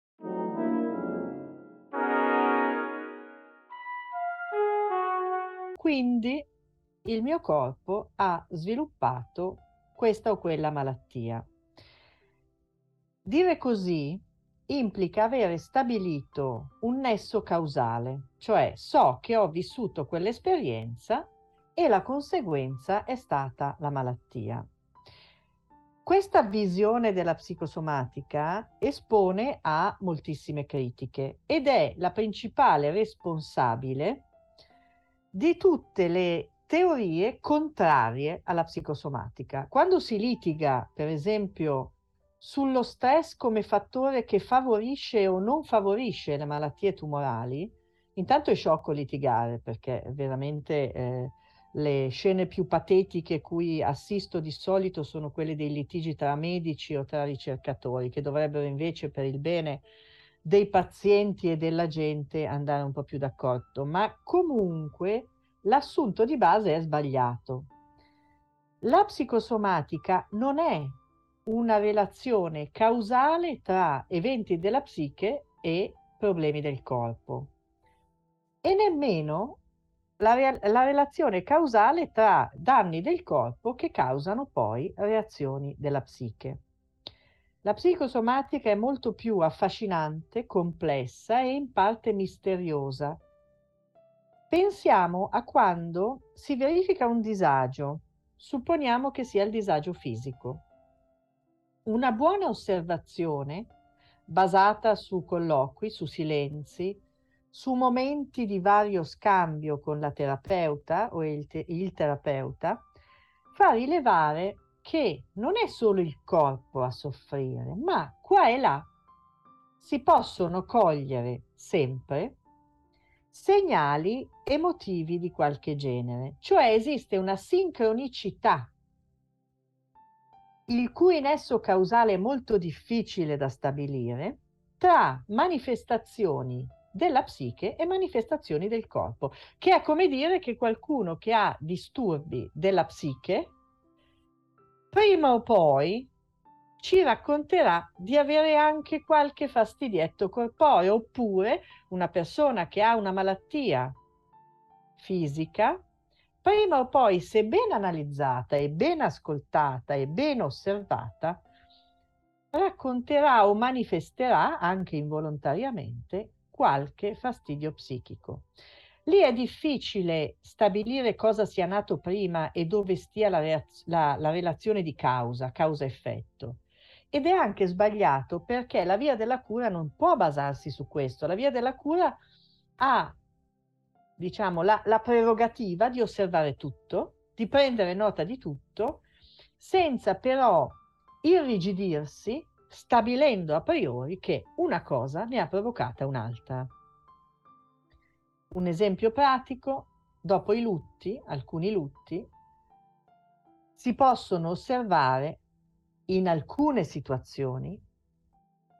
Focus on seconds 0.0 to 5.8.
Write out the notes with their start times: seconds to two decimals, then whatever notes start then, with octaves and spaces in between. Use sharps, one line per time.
0.22 E3 F#3 G3 A3 C4 D#4
0.55 A#3 D4 E4
0.88 F2 G#2 C#3 F#3 D#4 F5
1.94 B3 C#4 D#4 F#4 G#4 A#4
3.71 B5
4.13 F5
4.51 G#4
4.87 F#4
5.27 F#4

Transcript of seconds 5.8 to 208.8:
quindi il mio corpo ha sviluppato questa o quella malattia. Dire così implica avere stabilito un nesso causale, cioè so che ho vissuto quell'esperienza e la conseguenza è stata la malattia. Questa visione della psicosomatica espone a moltissime critiche ed è la principale responsabile di tutte le teorie contrarie alla psicosomatica. Quando si litiga, per esempio, sullo stress come fattore che favorisce o non favorisce le malattie tumorali, intanto è sciocco litigare perché veramente eh, le scene più patetiche cui assisto di solito sono quelle dei litigi tra medici o tra ricercatori, che dovrebbero invece per il bene dei pazienti e della gente andare un po' più d'accordo. Ma comunque l'assunto di base è sbagliato. La psicosomatica non è una relazione causale tra eventi della psiche e problemi del corpo e nemmeno la, la, relazione causale tra danni del corpo che causano poi reazioni della psiche. La psicosomatica è molto più affascinante, complessa e in parte misteriosa. Pensiamo a quando si verifica un disagio, supponiamo che sia il disagio fisico una buona osservazione basata su colloqui, su silenzi, su momenti di vario scambio con la terapeuta o il, te- il terapeuta, fa rilevare che non è solo il corpo a soffrire, ma qua e là si possono cogliere sempre segnali emotivi di qualche genere, cioè esiste una sincronicità il cui nesso causale è molto difficile da stabilire, tra manifestazioni della psiche e manifestazioni del corpo, che è come dire che qualcuno che ha disturbi della psiche, prima o poi ci racconterà di avere anche qualche fastidietto corporeo, oppure una persona che ha una malattia fisica prima o poi, se ben analizzata e ben ascoltata e ben osservata, racconterà o manifesterà anche involontariamente qualche fastidio psichico. Lì è difficile stabilire cosa sia nato prima e dove stia la, reaz- la, la relazione di causa, causa-effetto. Ed è anche sbagliato perché la via della cura non può basarsi su questo. La via della cura ha diciamo, la, la prerogativa di osservare tutto, di prendere nota di tutto, senza però irrigidirsi, stabilendo a priori che una cosa ne ha provocata un'altra. Un esempio pratico, dopo i lutti, alcuni lutti, si possono osservare in alcune situazioni